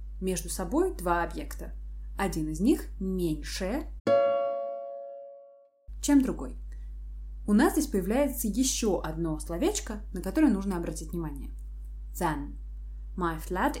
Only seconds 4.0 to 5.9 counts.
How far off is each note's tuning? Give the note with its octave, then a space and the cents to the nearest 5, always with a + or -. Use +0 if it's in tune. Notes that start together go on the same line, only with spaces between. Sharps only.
C#5 +20 F5 -35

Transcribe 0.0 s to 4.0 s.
между собой два объекта. Один из них меньше,